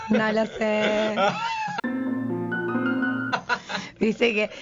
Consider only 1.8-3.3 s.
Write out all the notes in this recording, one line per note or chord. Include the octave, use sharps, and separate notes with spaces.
C4 A6
A#2
F3
A#2 F#6
D#6
C4
F6
A#2
F#6